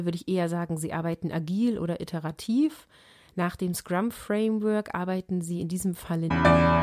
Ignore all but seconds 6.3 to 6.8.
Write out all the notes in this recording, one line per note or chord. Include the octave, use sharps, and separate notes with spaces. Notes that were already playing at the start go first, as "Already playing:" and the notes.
Already playing: E2 C#3 B5
E2 D5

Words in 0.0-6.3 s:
würde ich eher sagen, sie arbeiten agil oder iterativ. Nach dem Scrum Framework arbeiten sie in diesem Falle